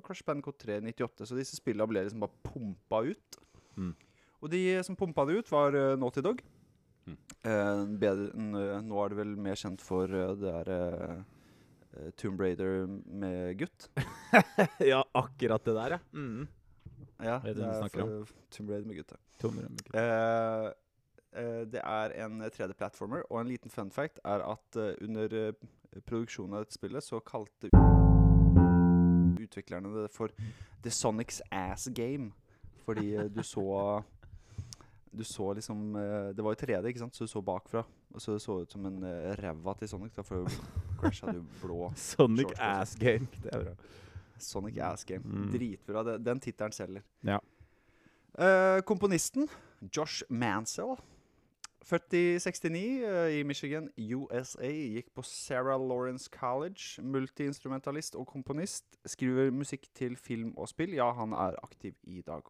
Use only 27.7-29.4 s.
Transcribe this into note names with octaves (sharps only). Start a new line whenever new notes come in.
G#1 F2
F2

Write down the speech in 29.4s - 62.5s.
utviklerne det for The Sonics Ass Game. Fordi du så Du så liksom Det var jo 3D, ikke sant, så du så bakfra. Og så det så ut som en ræva til Sonic. Da, for Crash hadde jo blå Sonic altså. ass game. Det er bra. Sonic Ass Game. Mm. Dritbra. Den tittelen selger. Ja. Eh, komponisten Josh Mansell, født i 69 uh, i Michigan, USA, gikk på Sarah Lawrence College. Multiinstrumentalist og komponist. Skriver musikk til film og spill. Ja, han er aktiv i dag